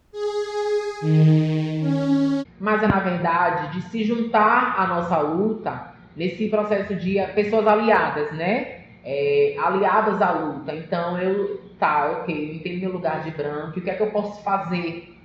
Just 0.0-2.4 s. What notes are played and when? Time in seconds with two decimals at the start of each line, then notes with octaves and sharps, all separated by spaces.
0.12 G#4
1.00 D#3
1.79 C#4